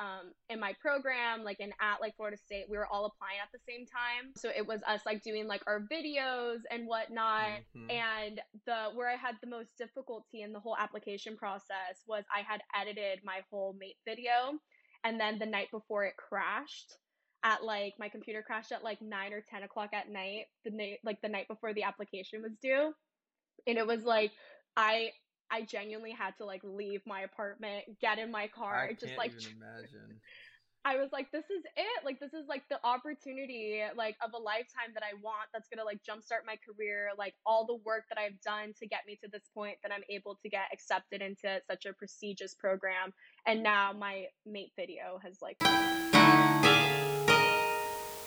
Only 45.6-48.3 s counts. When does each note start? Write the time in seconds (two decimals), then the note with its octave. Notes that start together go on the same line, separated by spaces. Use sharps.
45.61 E4 G5
46.13 D3 A3 D#4 E4 F#5
46.63 G#4 D5 E5 F5
47.28 A#4 D#5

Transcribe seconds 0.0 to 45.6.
um, in my program like in at like florida state we were all applying at the same time so it was us like doing like our videos and whatnot mm-hmm. and the where i had the most difficulty in the whole application process was i had edited my whole MAPE video and then the night before it crashed at like my computer crashed at like 9 or 10 o'clock at night the night like the night before the application was due and it was like I I genuinely had to like leave my apartment, get in my car, I just like imagine. I was like, this is it. Like, this is like the opportunity, like, of a lifetime that I want. That's gonna like jumpstart my career. Like, all the work that I've done to get me to this point, that I'm able to get accepted into such a prestigious program. And now my MAPE video has like